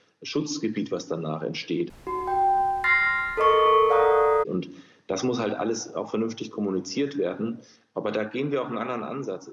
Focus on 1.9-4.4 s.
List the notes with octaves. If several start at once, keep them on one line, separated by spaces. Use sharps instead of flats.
F#4
G5
C6 F6 A6 A#6 C7
A4 A#4 D#5 C#6
A4 A#4
A4 D5 F5 F#5 A#5 D#6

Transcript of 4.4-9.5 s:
Und das muss halt alles auch vernünftig kommuniziert werden. Aber da gehen wir auch einen anderen Ansatz.